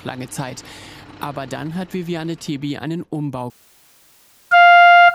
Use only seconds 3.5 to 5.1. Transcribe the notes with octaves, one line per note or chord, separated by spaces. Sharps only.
F5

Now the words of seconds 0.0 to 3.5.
lange Zeit. Aber dann hat Viviane Tebi einen Umbau